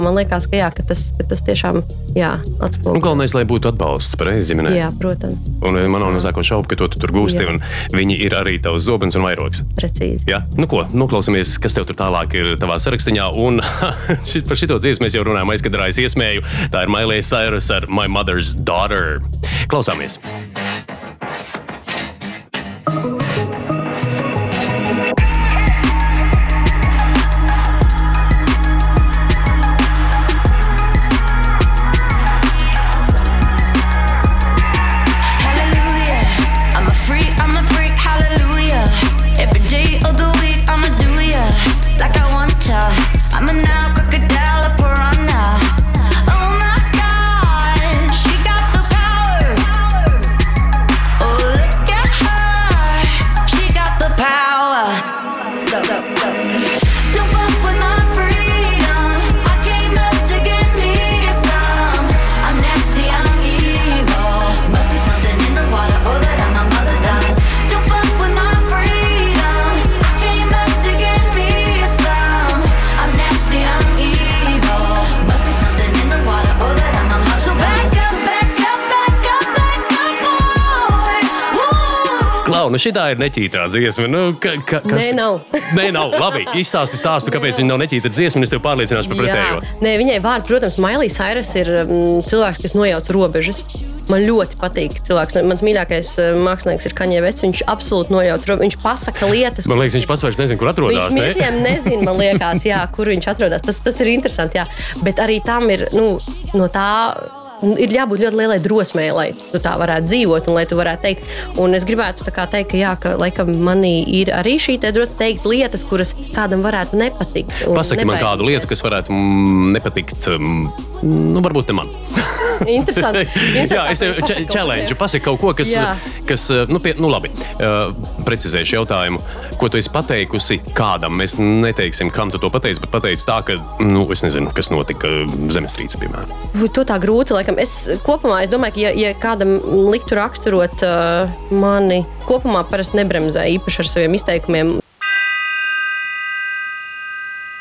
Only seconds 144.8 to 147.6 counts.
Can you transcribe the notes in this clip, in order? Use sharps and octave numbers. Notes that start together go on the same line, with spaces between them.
D#6 G6 B6 D#7 F7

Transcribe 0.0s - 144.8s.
Man liekas, ka, jā, ka, tas, ka tas tiešām jā, Nu, atspoguļo. galvenais, lai būtu atbalsts pareizi ģimenei. Jā, protams, Un eh, man nav nezāko šaubu, ka to tu tur gūsti, Jā. un viņi ir arī tavs zobens un vairogs. precīzi. Jā, nu ko, noklausāmies, kas tev tur tālāk ir tavā sarakstā. Un šit, par šito dziesmu mēs jau runājām, aizkadrā es iesmēju. Tā ir Mailija Cyrus ar My Mother's Daughter. Klausāmies! Hallelujah. Nu šī ir neķītā dziesma. Nu, ka, ka, kas... Nē, nav. Nē, nav. Labi, izstāsti stāstu, kāpēc viņa nav neķīta dziesma, un es tev pārliecināšu par pretējo. Nē, viņai vārds, protams, Mailijas Cyrus ir mm, cilvēks, kas nojauc robežas. Man ļoti patīk cilvēks. Mans mīļākais eh, mākslinieks ir Kaņē Vecs. Viņš absolūti nojauc robežas. Viņš pasaka lietas. Man liekas, viņš pats vairs nezina, kur atrodas. Viņš mirkliem nezina, man liekas, jā, kur viņš atrodas. Tas, tas ir interesanti. Jā. Bet arī tam ir nu, no tā. Ir jābūt ļoti lielai drosmei, lai tu tā varētu dzīvot, un lai tu varētu teikt. Un es gribētu teikt, ka, jā, ka laikam, manī ir arī šī drosme teikt lietas, kuras kādam varētu nepatikt. un Pasaki man kādu lietu, kas varētu mm, nepatikt. Mm, nu, varbūt ne man. Interesanti. Jā, es tev challenge, pasaki kaut ko, kas, Jā. kas nu, pie, nu labi, uh, precizēšu jautājumu. Ko tu esi pateikusi kādam? Mēs neteiksim, kam tu to pateici, bet pateici tā, ka, nu, es nezinu, kas notika zemestrīce, piemēram. To tā grūti. Laikam. Es kopumā es domāju, ka, ja, ja kādam liktu raksturot uh, mani, kopumā parasti nebremzē īpaši ar saviem izteikumiem.